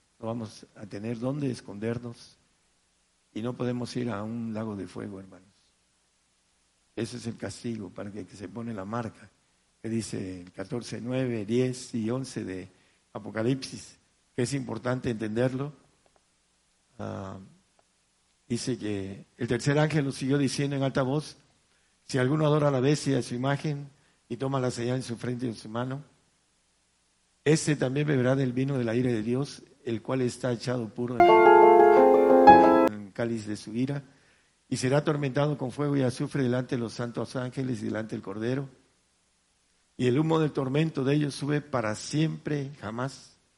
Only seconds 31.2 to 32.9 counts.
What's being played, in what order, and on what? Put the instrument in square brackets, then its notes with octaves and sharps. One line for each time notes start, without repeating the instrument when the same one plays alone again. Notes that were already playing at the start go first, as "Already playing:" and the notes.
Already playing: [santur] F4 [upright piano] F5
[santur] A3
G#4
A3
G#4
C4
D5
C4
[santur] E4 [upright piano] G#5
[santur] E4